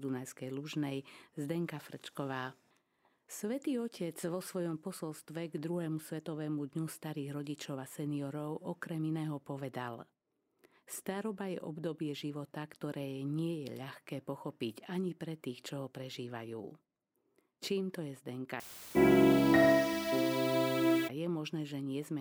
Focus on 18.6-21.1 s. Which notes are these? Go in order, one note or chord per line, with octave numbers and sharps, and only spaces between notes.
C#2 F#3 E4 F4
E5 A#6
C3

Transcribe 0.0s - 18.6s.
Dunajskej Lužnej Zdenka Frčková. Svetý Otec vo svojom posolstve k druhému svetovému dňu starých rodičov a seniorov okrem iného povedal Staroba je obdobie života, ktoré nie je ľahké pochopiť ani pre tých, čo ho prežívajú. Čím to je Zdenka?